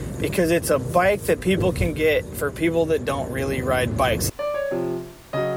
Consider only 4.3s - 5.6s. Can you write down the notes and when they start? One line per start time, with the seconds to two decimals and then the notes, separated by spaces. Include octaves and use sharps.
4.39 D5
4.54 C#5
4.71 C3 F3
5.33 C#3 F#3 D#5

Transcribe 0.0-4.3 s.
because it's a bike that people can get for people that don't really ride bikes.